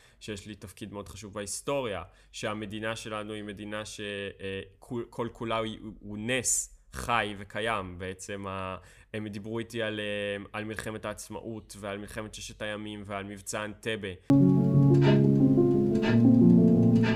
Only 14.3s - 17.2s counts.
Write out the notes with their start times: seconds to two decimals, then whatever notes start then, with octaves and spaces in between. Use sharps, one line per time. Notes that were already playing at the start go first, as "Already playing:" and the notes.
Already playing: C#3 A3 C#4
14.40 F#3
14.56 A3
14.74 C#3
14.90 F4
15.06 G#3
15.24 G#3
15.40 C4
15.57 F4
15.74 G#3
15.91 A3
16.07 A#2
16.24 C4
16.41 F3
16.58 A3
16.75 A#2
16.92 A3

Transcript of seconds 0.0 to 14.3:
שיש לי תפקיד מאוד חשוב בהיסטוריה, שהמדינה שלנו היא מדינה שכל אה, כולה הוא, הוא נס. חי וקיים. בעצם הם דיברו איתי על, אה, על מלחמת העצמאות ועל מלחמת ששת הימים ועל מבצע אנטבה,